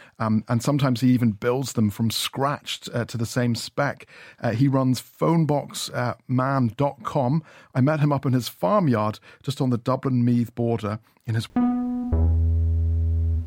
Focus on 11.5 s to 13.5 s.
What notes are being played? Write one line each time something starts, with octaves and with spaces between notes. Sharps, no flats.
B3
E2